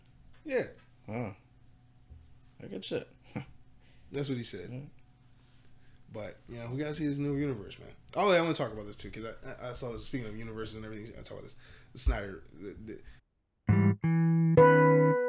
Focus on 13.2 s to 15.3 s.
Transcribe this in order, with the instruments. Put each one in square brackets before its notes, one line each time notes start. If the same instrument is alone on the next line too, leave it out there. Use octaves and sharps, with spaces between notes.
[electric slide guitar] G#2 E3 G3
E3
[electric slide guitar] D#3 C#4 [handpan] B4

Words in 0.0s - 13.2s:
Yeah. Oh. That good shit. that's what he said. But you know, we gotta see this new universe, man. Oh, yeah, I want to talk about this too because I, I saw this. Speaking of universes and everything, I talk about this. The Snyder, the, the,